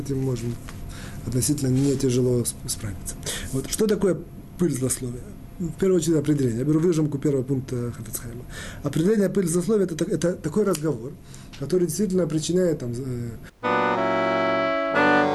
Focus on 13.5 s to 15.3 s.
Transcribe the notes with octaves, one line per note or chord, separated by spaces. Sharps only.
A#2 F#3 B3 D4
C#4 E4
G2 D3 F#3 B3 D4